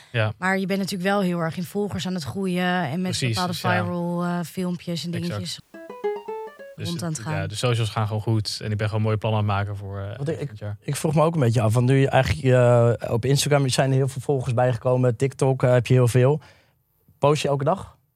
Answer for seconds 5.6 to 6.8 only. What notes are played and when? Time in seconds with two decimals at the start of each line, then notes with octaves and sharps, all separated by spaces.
5.74 E4
5.89 B4
6.04 G#4
6.16 A#5
6.28 A4
6.47 D5
6.59 C#5